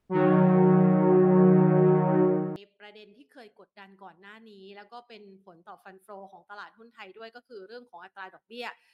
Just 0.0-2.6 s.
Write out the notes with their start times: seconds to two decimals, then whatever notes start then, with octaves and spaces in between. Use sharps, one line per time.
0.09 D#3 F#3